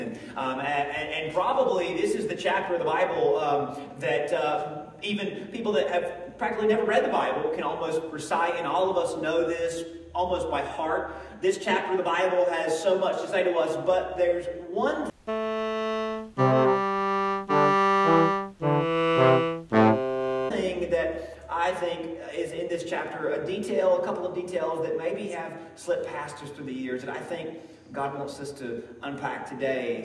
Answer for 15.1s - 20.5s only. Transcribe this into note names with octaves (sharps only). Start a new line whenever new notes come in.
A3
C3 G3
A3
G3
D3 G3
E3
D3 E3
C3
A2 C3